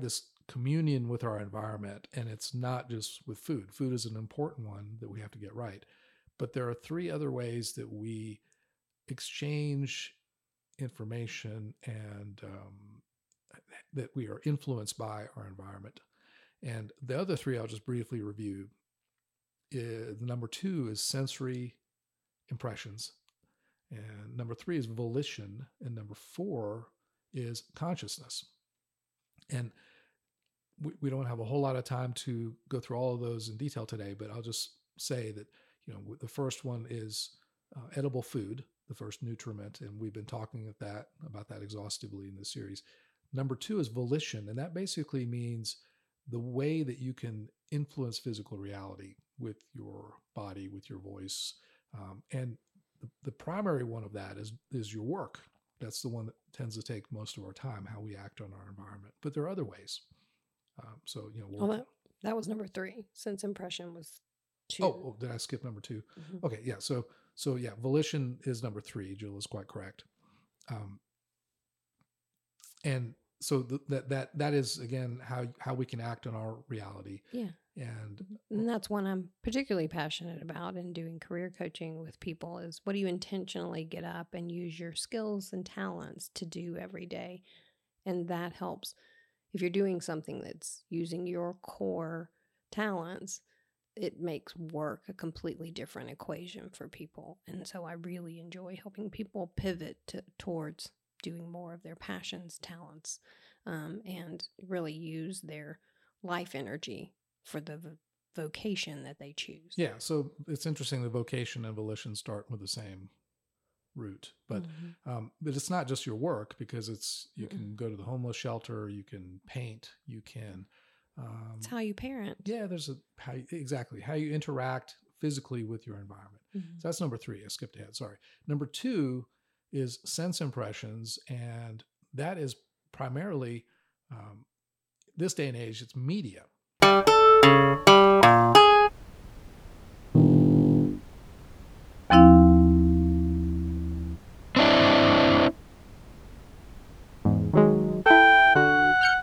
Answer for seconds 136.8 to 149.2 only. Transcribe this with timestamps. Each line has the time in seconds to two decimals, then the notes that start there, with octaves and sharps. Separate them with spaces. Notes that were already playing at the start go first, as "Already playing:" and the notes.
136.82 G3
137.07 A4
137.43 C#3
137.87 G3
138.23 A#2
138.55 G#4
140.15 G1 A#2 D#3
142.10 D#2 F3 C4 E4 F5
144.56 C4 D4 E4
147.25 E2 G#2
147.53 D#3 F#3 G#3
148.06 E4 A4 G5
148.55 D3 F#4 F#5
149.01 F6 G6 C#7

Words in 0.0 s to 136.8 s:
this communion with our environment and it's not just with food food is an important one that we have to get right but there are three other ways that we exchange information and um, that we are influenced by our environment. And the other three i'll just briefly review. Is, number two is sensory impressions. And number three is volition. And number four is consciousness. And we, we don't have a whole lot of time to go through all of those in detail today, but I'll just say that, you know, the first one is uh, edible food, the first nutriment. And we've been talking at that about that exhaustively in this series. Number two is volition. And that basically means the way that you can influence physical reality with your body, with your voice. Um, and the, the primary one of that is, is your work. That's the one that tends to take most of our time, how we act on our environment. But there are other ways. Um, so, you know, Well, that, that was number three. Sense impression was two. Oh, oh, did I skip number two? Mhm. Okay, yeah. So, so yeah, volition is number three. Jill is quite correct. Um, and so th- that that that is again how how we can act on our reality. Yeah. And And that's one I'm particularly passionate about in doing career coaching with people is what do you intentionally get up and use your skills and talents to do every day? And that helps if you're doing something that's using your core talents, it makes work a completely different equation for people. And so I really enjoy helping people pivot to, towards doing more of their passions, talents, um, and really use their life energy for the v- vocation that they choose. yeah, so it's interesting. The vocation and volition start with the same root, but Mhm. um, but it's not just your work because it's you can go to the homeless shelter, you can paint, you can. Um, it's how you parent. yeah, there's a how you, exactly how you interact physically with your environment. Mhm. So that's number three. I skipped ahead. Sorry. Number two is sense impressions, and that is primarily um, this day and age. It's media,